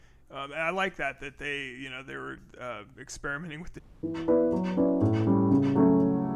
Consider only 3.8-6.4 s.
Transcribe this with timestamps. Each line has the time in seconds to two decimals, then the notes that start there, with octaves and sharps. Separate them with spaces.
4.03 E3
4.28 B3 E4 B4 D5
4.52 F#3
4.77 C#4 E4 B4 D5
5.01 A2
5.26 G3 C#4
5.51 C#3
5.75 F#3 A3 C#4